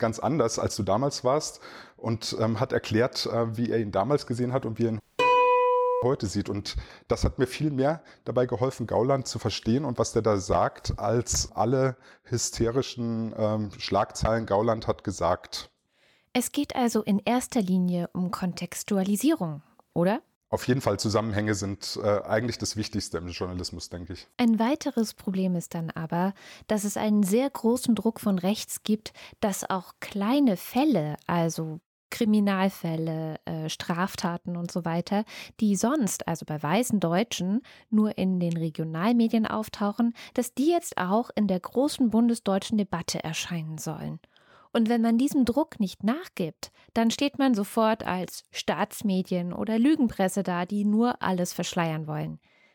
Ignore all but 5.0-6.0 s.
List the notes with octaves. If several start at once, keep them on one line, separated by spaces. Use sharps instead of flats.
B4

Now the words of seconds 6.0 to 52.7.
heute sieht. Und das hat mir viel mehr dabei geholfen, Gauland zu verstehen und was der da sagt, als alle hysterischen ähm, Schlagzeilen Gauland hat gesagt. Es geht also in erster Linie um Kontextualisierung, oder? Auf jeden Fall Zusammenhänge sind äh, eigentlich das Wichtigste im Journalismus, denke ich. Ein weiteres Problem ist dann aber, dass es einen sehr großen Druck von rechts gibt, dass auch kleine Fälle, also Kriminalfälle, äh, Straftaten und so weiter, die sonst, also bei weißen Deutschen, nur in den Regionalmedien auftauchen, dass die jetzt auch in der großen bundesdeutschen Debatte erscheinen sollen. Und wenn man diesem Druck nicht nachgibt, dann steht man sofort als Staatsmedien oder Lügenpresse da, die nur alles verschleiern wollen.